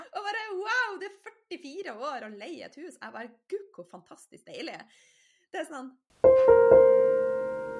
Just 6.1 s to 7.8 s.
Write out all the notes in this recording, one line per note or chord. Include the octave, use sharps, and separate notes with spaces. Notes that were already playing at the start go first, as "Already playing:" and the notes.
C5
A#4
C5